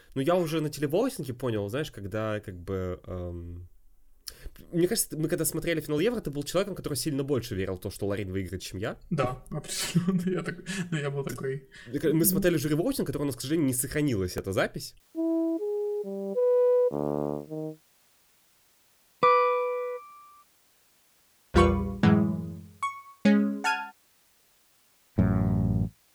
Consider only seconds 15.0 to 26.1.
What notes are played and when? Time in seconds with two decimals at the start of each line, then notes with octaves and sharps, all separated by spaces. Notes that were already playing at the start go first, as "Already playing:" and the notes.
15.16 E4
15.60 G#4
16.04 G3
16.35 B4
16.91 D2
17.49 D#3
19.23 B4 D6
21.54 A#1 E2 G3 F4 B4 C#6
22.03 F#2 A2 E3 G#3
22.83 C#6
23.25 G#3 C#4
23.64 F#5 A5 F6 G#6 D#7
25.18 A1 F#2 A2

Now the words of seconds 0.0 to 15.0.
ну я уже на телевойтинге понял, знаешь, когда как бы эм, мне кажется, мы когда смотрели финал Евро, ты был человеком, который сильно больше верил в то, что Ларин выиграет, чем я. Да, абсолютно. Я, такой, ну, я был такой... Мы смотрели жюри Воутинг, который у нас, к сожалению, не сохранилась эта запись.